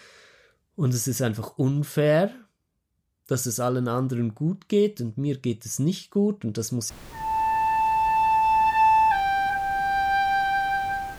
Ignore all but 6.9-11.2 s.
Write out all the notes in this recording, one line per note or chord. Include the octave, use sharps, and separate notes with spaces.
A5
A5
G5
G5